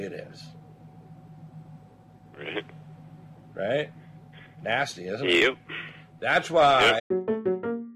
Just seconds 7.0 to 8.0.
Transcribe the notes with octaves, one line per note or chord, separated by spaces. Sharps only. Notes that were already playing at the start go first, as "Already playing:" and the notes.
F#3
A3
F#3
A#3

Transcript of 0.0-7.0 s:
it is. Right. Right? Nasty, isn't it? Yep. That's why